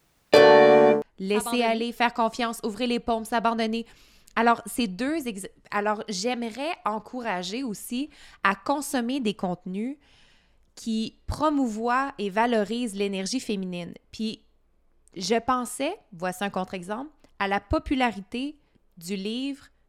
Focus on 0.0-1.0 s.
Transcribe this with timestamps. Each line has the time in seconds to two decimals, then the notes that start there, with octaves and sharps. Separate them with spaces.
0.34 D3 A3 A#3 F#4 D5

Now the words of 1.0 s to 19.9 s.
laisser Abandonner. aller, faire confiance, ouvrir les paumes, s'abandonner. Alors, ces deux... ex- Alors, j'aimerais encourager aussi à consommer des contenus qui promouvoient et valorisent l'énergie féminine. Puis, je pensais, voici un contre-exemple, à la popularité du livre